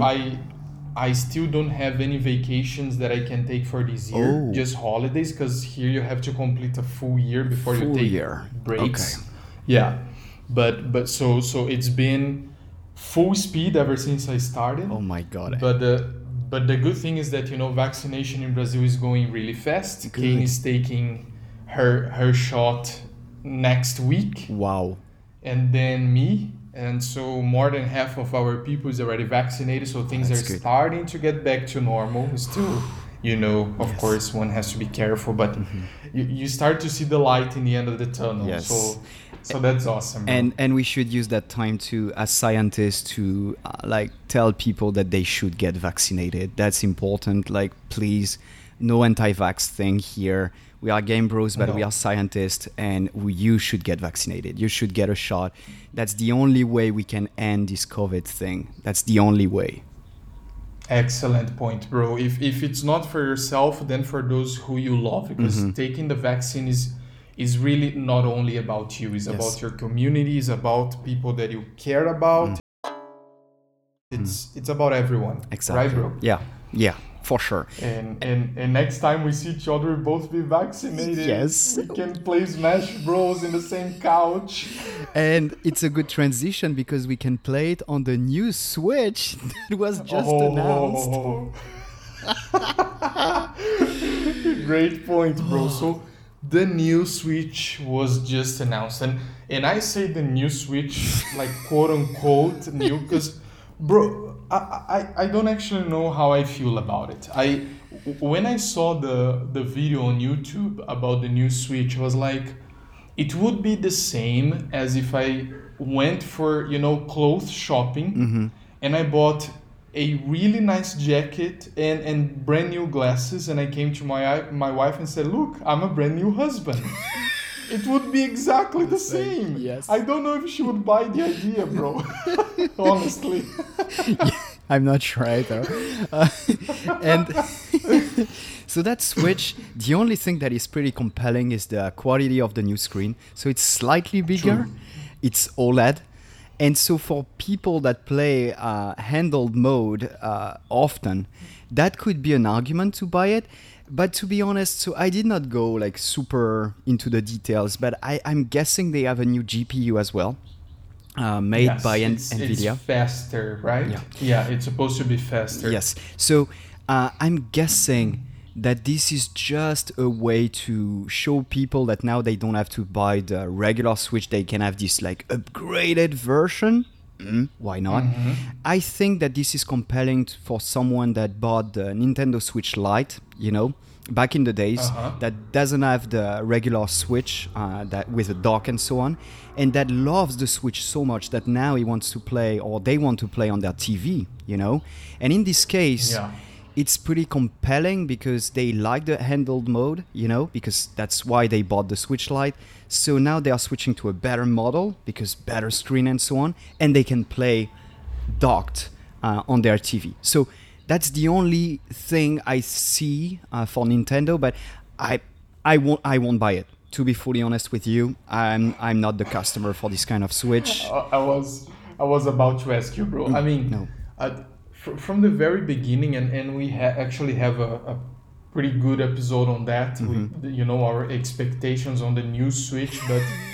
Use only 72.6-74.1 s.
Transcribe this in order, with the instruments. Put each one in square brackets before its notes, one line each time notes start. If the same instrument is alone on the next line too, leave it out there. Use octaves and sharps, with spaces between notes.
[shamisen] C#3 D4 E4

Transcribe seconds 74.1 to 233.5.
It's it's about everyone. Mm-hmm. Exactly. Right, bro. Yeah. Yeah. For sure. And and and next time we see each other, both be vaccinated. Yes. We can play Smash Bros in the same couch. And it's a good transition because we can play it on the new Switch that was just Oh. announced. Great point, bro. So the new Switch was just announced, and and I say the new Switch like quote unquote new because, bro, I, I I don't actually know how I feel about it. I when I saw the the video on YouTube about the new Switch, I was like, it would be the same as if I went for you know clothes shopping mm-hmm. and I bought a really nice jacket and, and brand new glasses and I came to my my wife and said, "Look, I'm a brand new husband." it would be exactly the same. yes. I don't know if she would buy the idea, bro. Honestly. I'm not sure either. Uh, and so that Switch, the only thing that is pretty compelling is the quality of the new screen. So it's slightly bigger, it's OLED. And so for people that play uh, handled mode uh, often, that could be an argument to buy it. But to be honest, so I did not go like super into the details, but I, I'm guessing they have a new GPU as well, uh, made Yes, by N- it's, NVIDIA. It's faster, right? Yeah. Yeah, it's supposed to be faster. Yes. So uh, I'm guessing that this is just a way to show people that now they don't have to buy the regular Switch. They can have this like upgraded version mm, why not? I think that this is compelling for someone that bought the Nintendo Switch Lite, you know, back in the days, Uh-huh. that doesn't have the regular Switch uh, that with a dock and so on, and that loves the Switch so much that now he wants to play or they want to play on their TV, you know. And in this case, Yeah. it's pretty compelling because they like the handled mode, you know, because that's why they bought the Switch Lite. So now they are switching to a better model because better screen and so on, and they can play docked uh, on their TV. So that's the only thing I see uh, for Nintendo, but I I won't I won't buy it. To be fully honest with you, I'm I'm not the customer for this kind of Switch. I I was I was about to ask you, bro. I mean, no. uh, fr- from the very beginning, and and we ha- actually have a, a pretty good episode on that. Mm-hmm. With you know our expectations on the new Switch, but